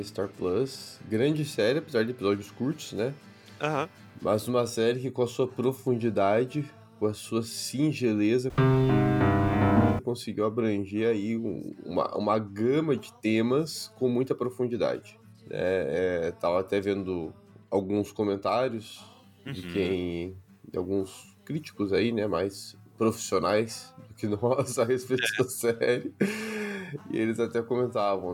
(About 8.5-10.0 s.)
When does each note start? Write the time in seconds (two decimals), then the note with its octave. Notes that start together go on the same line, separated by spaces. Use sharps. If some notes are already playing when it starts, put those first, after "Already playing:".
8.58 C3
8.89 G#2
9.21 G2
9.53 G#2
9.61 G2
9.69 G#2
9.77 A#2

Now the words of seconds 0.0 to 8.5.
Star Plus. Grande série, apesar de episódios curtos, né? Aham. Mas uma série que com a sua profundidade, com a sua singeleza,